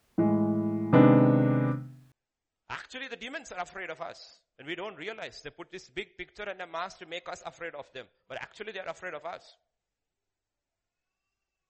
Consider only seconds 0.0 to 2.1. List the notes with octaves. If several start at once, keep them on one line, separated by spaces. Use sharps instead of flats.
A2 E3 G#3
C3 D#3 G#3 B3 D4